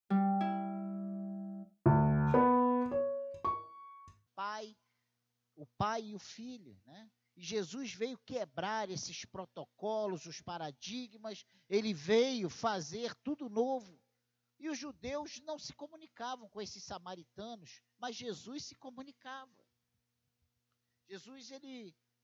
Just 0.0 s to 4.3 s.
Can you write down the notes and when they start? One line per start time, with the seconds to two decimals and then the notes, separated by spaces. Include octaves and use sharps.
0.10 G3
0.41 E4
1.86 D2
2.34 B3
2.91 C#5
3.45 C#6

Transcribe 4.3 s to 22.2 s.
pai, o pai e o filho, né? E Jesus veio quebrar esses protocolos, os paradigmas, ele veio fazer tudo novo. E os judeus não se comunicavam com esses samaritanos, mas Jesus se comunicava. Jesus ele